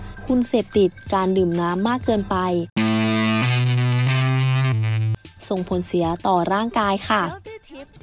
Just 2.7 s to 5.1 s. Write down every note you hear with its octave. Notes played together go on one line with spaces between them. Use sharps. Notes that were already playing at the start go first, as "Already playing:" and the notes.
A2
B2
C3
A2